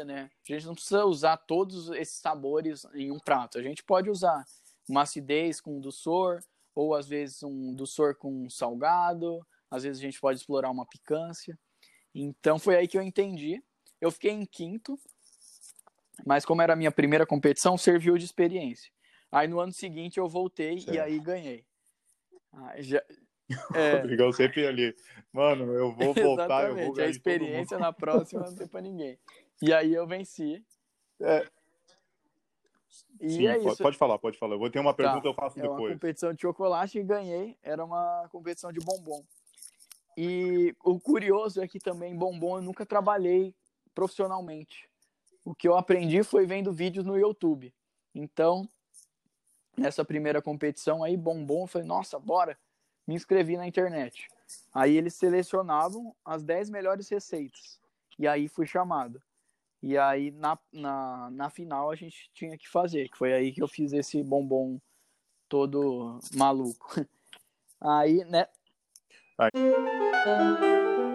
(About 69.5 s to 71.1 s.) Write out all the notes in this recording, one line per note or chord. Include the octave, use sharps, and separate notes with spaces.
C4
A#4
A5
G#4
F#5
G#3
E4
G4
A4
B3